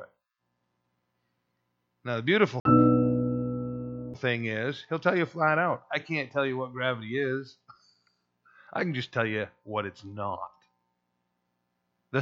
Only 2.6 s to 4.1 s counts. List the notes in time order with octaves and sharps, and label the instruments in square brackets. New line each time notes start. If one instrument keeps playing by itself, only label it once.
[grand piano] B1 B2 B3 D4 E6